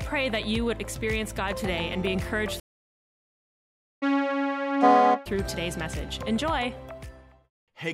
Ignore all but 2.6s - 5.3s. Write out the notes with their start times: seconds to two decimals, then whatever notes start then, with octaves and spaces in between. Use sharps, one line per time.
4.02 C#4
4.82 G#3 B3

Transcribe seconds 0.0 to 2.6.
pray that you would experience God today and be encouraged